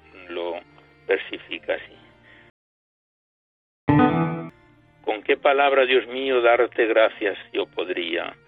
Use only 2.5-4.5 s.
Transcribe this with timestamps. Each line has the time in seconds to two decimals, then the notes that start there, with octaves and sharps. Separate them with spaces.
3.89 D3
3.99 B3
4.09 E3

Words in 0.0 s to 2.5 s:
lo versifica así.